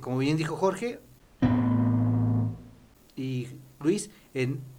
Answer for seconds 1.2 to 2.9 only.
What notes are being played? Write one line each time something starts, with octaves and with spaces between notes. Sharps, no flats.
A1 A2 B3 C4